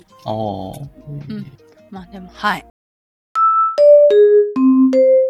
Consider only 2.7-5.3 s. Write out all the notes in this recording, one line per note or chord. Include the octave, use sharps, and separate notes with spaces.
E6
D5
G#4
C4
C5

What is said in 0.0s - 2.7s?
ああ、んまあでも、はい。